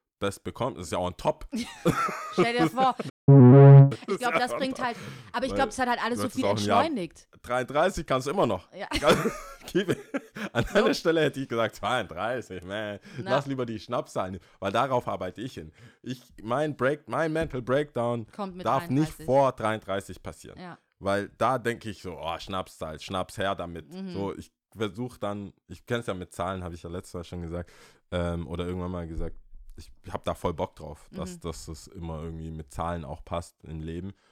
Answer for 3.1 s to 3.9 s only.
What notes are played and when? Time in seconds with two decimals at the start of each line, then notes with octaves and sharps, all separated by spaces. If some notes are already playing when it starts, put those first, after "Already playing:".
3.28 C#3
3.40 B2
3.52 C#3